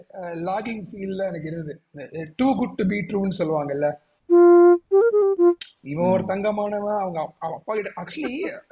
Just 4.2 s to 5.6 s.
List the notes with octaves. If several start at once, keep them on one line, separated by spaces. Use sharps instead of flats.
F4
G4
A#4
G#4
G4
F4